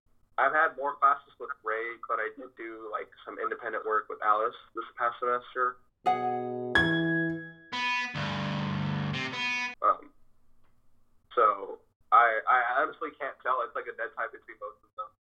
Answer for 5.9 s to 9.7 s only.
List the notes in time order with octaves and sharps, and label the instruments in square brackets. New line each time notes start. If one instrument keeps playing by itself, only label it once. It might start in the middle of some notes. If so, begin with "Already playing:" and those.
[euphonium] B2 [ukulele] G#4 F#5
[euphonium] E3 [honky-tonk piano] G#6
[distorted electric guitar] B3
D2 G2
C3
B3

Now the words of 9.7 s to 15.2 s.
Um, so I, I honestly can't tell. It's like a dead tie between both of them.